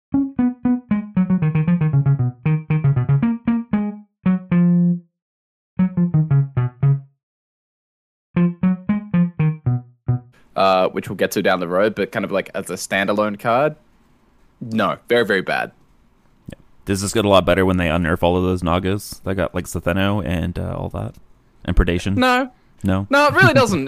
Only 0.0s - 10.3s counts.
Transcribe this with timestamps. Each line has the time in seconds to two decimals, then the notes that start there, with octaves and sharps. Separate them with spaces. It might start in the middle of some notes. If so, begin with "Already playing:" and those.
0.14 C#4
0.39 B3
0.65 B3
0.91 G#3
1.17 F#3
1.30 F#3
1.42 D#3
1.55 D#3
1.68 F3
1.81 D#3
1.93 C#3
2.06 C#3
2.19 B2
2.46 D#3
2.70 D#3
2.84 C#3
2.96 B2
3.09 C#3
3.23 A#3
3.48 A#3
3.73 G#3
4.26 F#3
4.52 F3
5.79 F#3
5.97 F3
6.14 D#3
6.31 C#3
6.57 B2
6.83 C#3
8.36 F3
8.63 F#3
8.89 G#3
9.14 F3
9.39 D#3
9.66 B2
10.08 B2